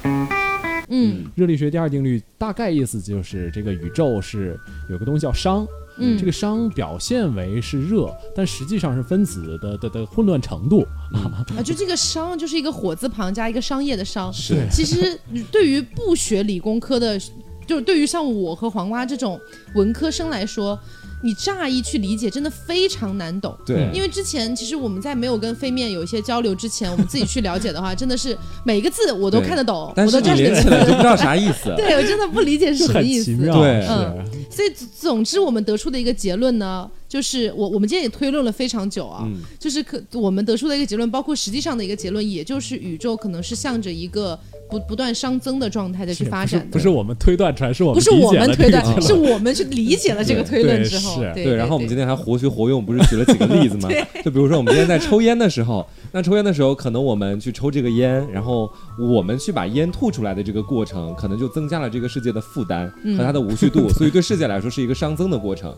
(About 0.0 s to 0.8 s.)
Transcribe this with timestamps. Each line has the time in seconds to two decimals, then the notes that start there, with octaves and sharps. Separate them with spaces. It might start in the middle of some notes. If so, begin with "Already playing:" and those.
0.05 C#3
0.31 G4
0.64 E4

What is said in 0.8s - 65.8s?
嗯热力学第二定律大概意思就是这个宇宙是有个东西叫熵，嗯，这个熵表现为是热，但实际上是分子的的的混乱程度。啊，就这个商就是一个火字旁加一个商业的商。是其实对于不学理工科的，就是对于像我和黄瓜这种文科生来说，你乍一去理解真的非常难懂。对，因为之前其实我们在没有跟飞面有一些交流之前，我们自己去了解的话，真的是每个字我都看得懂，但是你我都站得连起来就不知道啥意思。对我真的不理解是什么意思。奇妙，对嗯所以总总之我们得出的一个结论呢，就是我我们今天也推论了非常久啊，嗯就是可我们得出的一个结论，包括实际上的一个结论，也就是宇宙可能是向着一个不不断熵增的状态的去发展的，不是不是我们推断出来，是我们不是我们推断，这个结论是我们去理解了这个 推论之后，对对对，然后我们今天天还活学活用，不是举了几个例子吗？就比如说我们今天在抽烟的时候， 那抽烟的时候，可能我们去抽这个烟，然后我们去把烟吐出来的这个过程，可能就增加了这个世界的负担和它的无序度，所以对世界来说是一个熵增的过程。